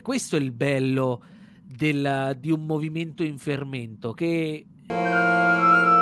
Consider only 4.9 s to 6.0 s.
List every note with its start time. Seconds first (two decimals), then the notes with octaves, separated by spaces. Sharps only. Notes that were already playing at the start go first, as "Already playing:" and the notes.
Already playing: A2 F3 A#3
5.04 G6
5.12 F6
5.58 E6
5.71 F6
5.83 E6